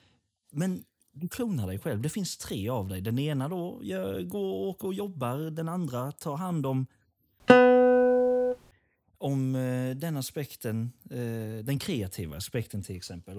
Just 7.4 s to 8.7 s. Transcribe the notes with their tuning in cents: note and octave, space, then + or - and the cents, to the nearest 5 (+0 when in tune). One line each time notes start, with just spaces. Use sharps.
B3 +20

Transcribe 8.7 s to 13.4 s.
om eh, den aspekten, eh, den kreativa aspekten till exempel.